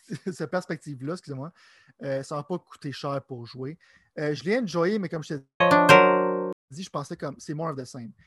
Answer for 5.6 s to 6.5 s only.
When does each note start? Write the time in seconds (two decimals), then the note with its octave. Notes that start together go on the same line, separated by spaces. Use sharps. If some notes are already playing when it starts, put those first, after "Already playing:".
Already playing: F3 C#5 D#5
5.71 D4
5.89 F#3 A#4 C5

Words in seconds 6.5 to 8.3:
dit, je pensais comme c'est more of the same.